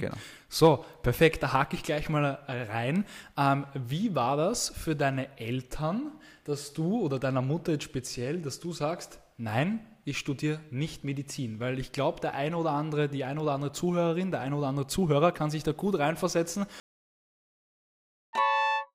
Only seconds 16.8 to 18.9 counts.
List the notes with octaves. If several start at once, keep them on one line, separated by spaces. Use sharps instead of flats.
C#5 A5 B5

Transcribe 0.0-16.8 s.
Genau. So, perfekt, da hake ich gleich mal rein. Ähm, wie war das für deine Eltern, dass du oder deiner Mutter jetzt speziell, dass du sagst, nein, ich studiere nicht Medizin, weil ich glaube, der eine oder andere, die eine oder andere Zuhörerin, der eine oder andere Zuhörer kann sich da gut reinversetzen.